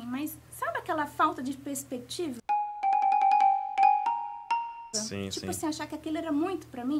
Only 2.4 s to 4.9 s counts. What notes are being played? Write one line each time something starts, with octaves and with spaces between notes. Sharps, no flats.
G#5
G5
G#5
G5
G#5
G5
G#5
G5
G5
G#5
A#5
A#5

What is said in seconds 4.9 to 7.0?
Sim, tipo sim. assim, achar que aquilo era muito para mim?